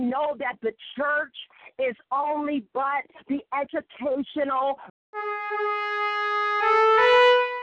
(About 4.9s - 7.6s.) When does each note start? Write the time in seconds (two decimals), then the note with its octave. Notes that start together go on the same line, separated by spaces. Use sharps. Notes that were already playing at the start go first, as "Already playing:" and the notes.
5.15 G#4
5.51 G#4
6.62 A4
6.98 B4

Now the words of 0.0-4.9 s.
know that the church is only but the educational